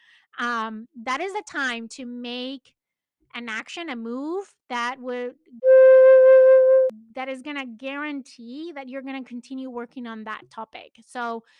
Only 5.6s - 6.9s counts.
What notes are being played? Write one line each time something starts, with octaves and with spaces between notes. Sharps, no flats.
C5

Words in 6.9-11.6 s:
that is going to guarantee that you're going to continue working on that topic. So,